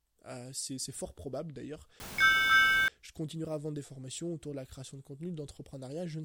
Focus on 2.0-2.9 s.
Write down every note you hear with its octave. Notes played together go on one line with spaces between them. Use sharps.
E6 G6 C#7
E6 G6 C#7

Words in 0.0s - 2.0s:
Euh, c'est fort probable d'ailleurs.